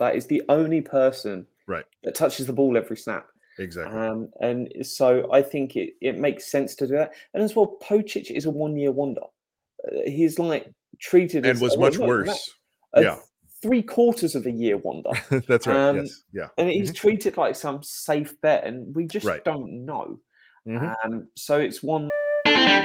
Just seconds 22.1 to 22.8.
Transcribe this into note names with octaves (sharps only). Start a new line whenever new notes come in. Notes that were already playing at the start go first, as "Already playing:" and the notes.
Already playing: D5
D4 A4
C4 E4
G3 D4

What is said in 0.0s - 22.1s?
That is the only person right that touches the ball every snap. Exactly. Um, and so I think it, it makes sense to do that. And as well, Pocic is a one year wonder. Uh, he's like treated and as, was much worse. yeah three quarters of a year wonder. That's right. Um, yes. Yeah. And he's mm-hmm. treated like some safe bet, and we just right. don't know. Mm-hmm. Um, so it's one